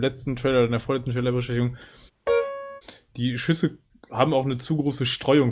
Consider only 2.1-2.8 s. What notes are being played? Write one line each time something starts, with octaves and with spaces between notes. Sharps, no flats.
A#4 C#5